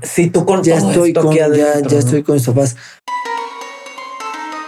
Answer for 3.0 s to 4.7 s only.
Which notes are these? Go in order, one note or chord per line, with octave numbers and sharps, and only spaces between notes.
B5
A#4
C#6
C#5
C#5
C6
A4
D#4
D#5